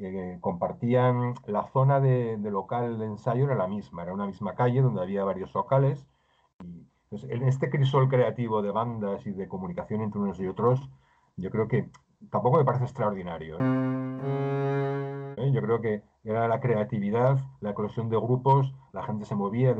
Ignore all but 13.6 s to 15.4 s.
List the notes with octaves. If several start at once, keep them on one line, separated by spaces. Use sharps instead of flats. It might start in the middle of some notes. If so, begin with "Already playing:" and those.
Already playing: C3
C#3